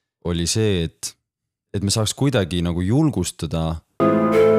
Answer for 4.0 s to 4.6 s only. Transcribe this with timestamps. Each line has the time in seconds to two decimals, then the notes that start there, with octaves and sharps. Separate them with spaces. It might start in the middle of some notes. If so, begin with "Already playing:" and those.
Already playing: A2 E3 G#3 C4 F4 G#4
4.32 A4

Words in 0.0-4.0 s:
oli see, et, et me saaks kuidagi nagu julgustada